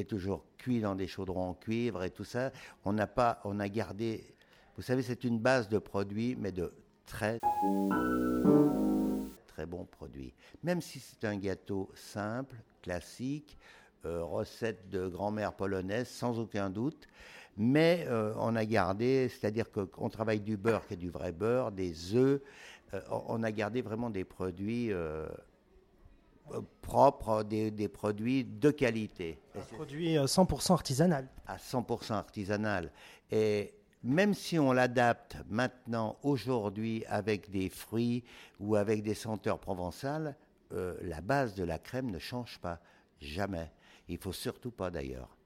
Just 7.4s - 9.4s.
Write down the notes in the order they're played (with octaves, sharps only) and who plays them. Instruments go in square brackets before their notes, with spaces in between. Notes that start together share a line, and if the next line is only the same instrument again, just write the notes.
[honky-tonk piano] G#5
[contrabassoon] G2
[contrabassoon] B1 [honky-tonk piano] E6 F#6
[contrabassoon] D3 [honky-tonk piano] F#3 D#4 G4
[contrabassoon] G#1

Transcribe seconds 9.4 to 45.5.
très bons produits. Même si c'est un gâteau simple, classique, euh, recette de grand-mère polonaise, sans aucun doute. Mais euh, on a gardé, c'est-à-dire qu'on travaille du beurre qui est du vrai beurre, des œufs, on a gardé vraiment des produits euh, propres, des, produits de qualité. Un produit 100% artisanal. À 100% artisanal. Et même si on l'adapte maintenant, aujourd'hui, avec des fruits ou avec des senteurs provençales, la base de la crème ne change pas. Jamais. Il faut surtout pas d'ailleurs.